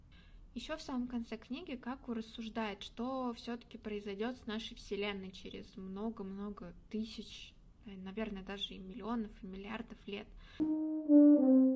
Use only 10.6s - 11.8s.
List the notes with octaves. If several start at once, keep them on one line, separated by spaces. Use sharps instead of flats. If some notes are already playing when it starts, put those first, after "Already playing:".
Already playing: D#4
D4
C4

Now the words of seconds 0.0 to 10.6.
Еще в самом конце книги Каку рассуждает, что все-таки произойдет с нашей Вселенной через много-много тысяч, э, наверное, даже и миллионов, и миллиардов лет.